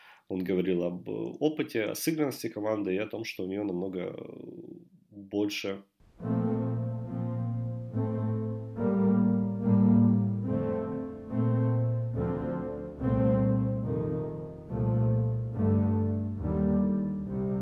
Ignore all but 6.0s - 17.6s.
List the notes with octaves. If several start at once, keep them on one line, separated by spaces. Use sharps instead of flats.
A#2 F3 A3 C4
A#2 F3 C4
A2 A3 C4
A2 G3 A#3
A2 G3 A#3
F2 D3 A3 C4
A#2 A3 C4
D2 D3 F3 C4
C2 A#2 A3 C4
F2 C3 D#3
C2 A#2 F3 A3
G2 D3 A3
D#2 D3 G3
C2 C3 G3